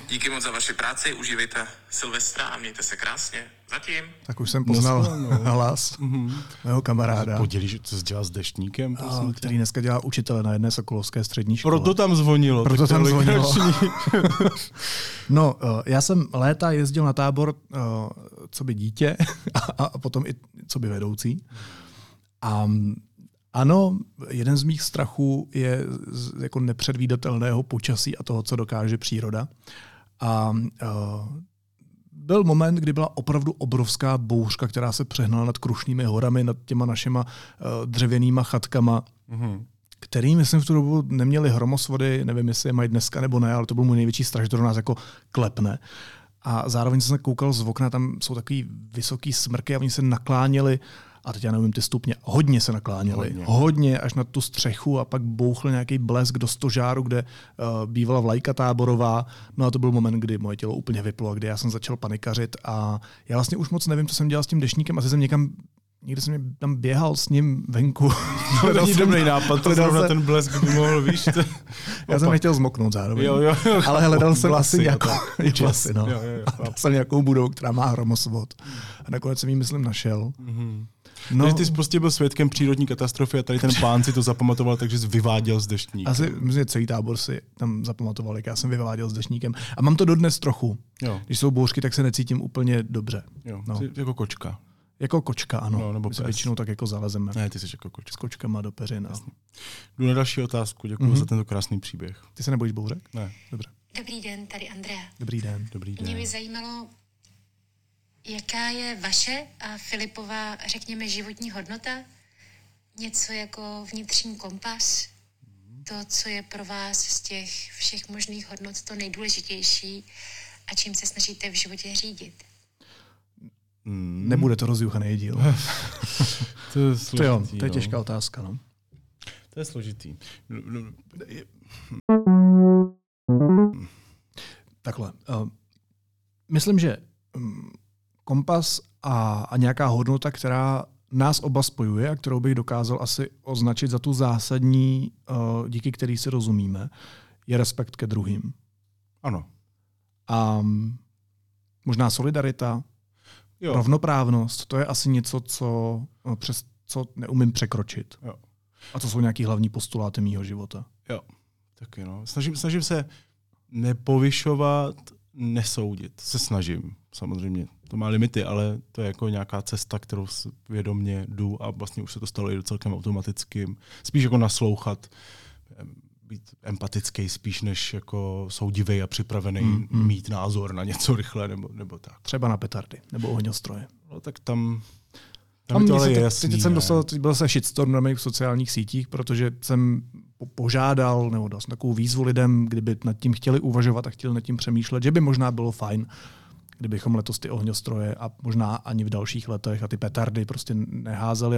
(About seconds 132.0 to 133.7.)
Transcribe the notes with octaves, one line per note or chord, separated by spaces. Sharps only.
A3
F#3
B2
D3
F#3
G#3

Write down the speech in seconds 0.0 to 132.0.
Díky moc za vaši práci, užívejte Silvestra a mějte se krásně. Zatím. Tak už jsem poznal No, no. hlas mého kamaráda, Podělíš, co jsi dělal s deštníkem? a, prosím tě? který dneska dělá učitele na jedné sokolovské střední škole. Proto tam zvonilo. Proto tam zvonilo. No, uh, já jsem léta jezdil na tábor uh, co by dítě a, a potom i co by vedoucí. A mm, ano, jeden z mých strachů je z jako nepředvídatelného počasí a toho, co dokáže příroda. A uh, byl moment, kdy byla opravdu obrovská bouřka, která se přehnala nad Krušnými horami, nad těma našima uh, dřevěnýma chatkama, mm-hmm. který, myslím, v tu dobu neměli hromosvody, nevím, jestli je mají dneska nebo ne, ale to byl můj největší strach, že to do nás jako klepne. A zároveň jsem se koukal z okna, tam jsou takový vysoký smrky a oni se nakláněli, a teď já nevím ty stupně, hodně se nakláněli, hodně, hodně až na tu střechu a pak bouchl nějaký blesk do stožáru, kde uh, bývala vlajka táborová. No a to byl moment, kdy moje tělo úplně vyplo, kdy já jsem začal panikařit a já vlastně už moc nevím, co jsem dělal s tím dešníkem, asi jsem někam Někde jsem tam běhal s ním venku. To není dobrý nápad, to zrovna jsem- ten blesk by mohl, víš? To... Já jsem nechtěl zmoknout zároveň. Jo, jo, jo. Ale hledal jsem Vlasy, nějakou vlasy, no. Jo, jo, jo, Hledal jsem nějakou budovu, která má hromosvod. A nakonec jsem ji, myslím, našel. No. Takže ty jsi prostě byl svědkem přírodní katastrofy a tady ten pán si to zapamatoval, takže jsi vyváděl z deštníka. Asi myslím, že celý tábor si tam zapamatoval, jak já jsem vyváděl s dešníkem. A mám to dodnes trochu. Jo. Když jsou bouřky, tak se necítím úplně dobře. Jo, No. jsi jako kočka. Jako kočka, ano. No, nebo pes. většinou tak jako zalezeme. Ne, ty jsi jako kočka. S kočkama do peřin. A... Jdu na další otázku, děkuji mm-hmm. za tento krásný příběh. Ty se nebojíš bouřek? Ne, Dobře. Dobrý den, tady Andrea. Dobrý den. dobrý Mě den. by zajímalo, jaká je vaše a Filipová, řekněme, životní hodnota? Něco jako vnitřní kompas? To, co je pro vás z těch všech možných hodnot to nejdůležitější a čím se snažíte v životě řídit? Nebude to rozjuchaný díl. To je to složitý, jo, to je no. těžká otázka. No. To je složitý. No, no,